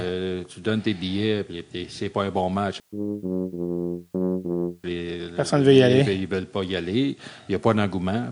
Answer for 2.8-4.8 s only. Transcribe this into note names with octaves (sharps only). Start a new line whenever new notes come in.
G#2
F#2
F2
F#2
F2